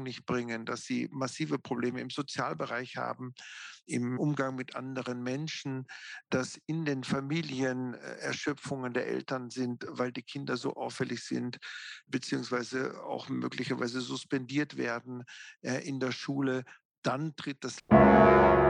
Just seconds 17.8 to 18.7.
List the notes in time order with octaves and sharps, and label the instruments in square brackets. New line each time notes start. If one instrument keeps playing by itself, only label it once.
[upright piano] C#2 E5 [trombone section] F#2 F#4